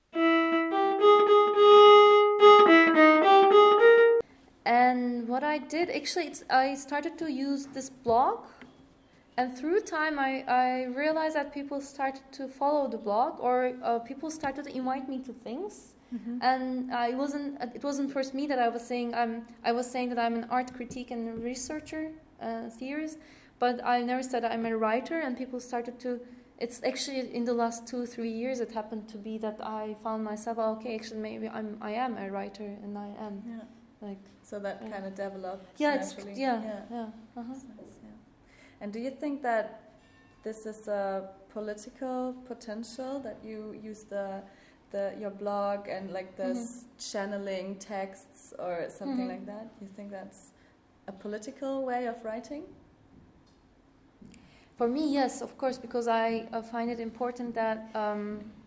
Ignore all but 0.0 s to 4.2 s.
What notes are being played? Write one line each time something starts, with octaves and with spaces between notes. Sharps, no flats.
E4
G4
G#4
G#4
G#4
G#4
E4
D#4
G4
G#4
A#4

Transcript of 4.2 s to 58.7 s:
And what i did actually i started to use this blog and through time I, I realized that people started to follow the blog or uh, people started to invite me to things Mm-hmm. And uh, it wasn't it wasn't first me that I was saying I'm I was saying that I'm an art critique and researcher uh, theorist, but I never said I'm a writer. And people started to. It's actually in the last two three years it happened to be that I found myself oh, okay actually maybe I'm I am a writer and I am yeah. like so that yeah. kind of developed yeah it's yeah yeah, yeah. Uh-huh. And do you think that this is a political potential that you use the the your blog and like this mm-hmm. channeling texts or something mm-hmm. like that? You think that's a political way of writing? For me, yes, of course, because I uh, find it important that um,